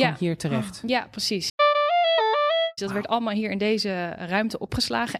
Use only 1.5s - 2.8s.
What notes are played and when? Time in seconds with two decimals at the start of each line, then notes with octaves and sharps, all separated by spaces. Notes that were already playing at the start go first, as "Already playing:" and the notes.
1.59 D5
1.74 D5
1.89 F5
2.04 E5
2.20 A4
2.34 D5
2.50 E5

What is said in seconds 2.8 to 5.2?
Dat werd allemaal hier in deze ruimte opgeslagen.